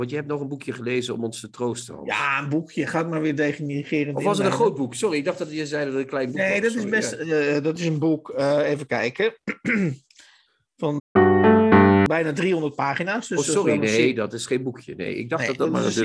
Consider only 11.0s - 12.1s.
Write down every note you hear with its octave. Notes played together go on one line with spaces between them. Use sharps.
G2 F#4
A3
G2